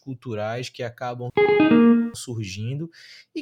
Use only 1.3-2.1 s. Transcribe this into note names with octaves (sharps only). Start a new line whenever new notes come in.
G#4
G#4
D#4
A#3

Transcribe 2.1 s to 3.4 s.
surgindo e